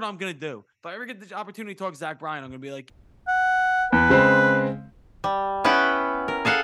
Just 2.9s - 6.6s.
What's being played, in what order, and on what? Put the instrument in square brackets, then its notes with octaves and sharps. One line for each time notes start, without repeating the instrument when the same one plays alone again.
[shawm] F#5
[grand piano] E2 [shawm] B4
[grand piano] C#3 G#3 C4
[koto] G3
B3 C#4 E4 B4 F#5 G5
A#4
G#4 A4 F5 F#5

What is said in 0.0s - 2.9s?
I'm gonna do. If I ever get the opportunity to talk to Zach Bryan, I'm gonna be like,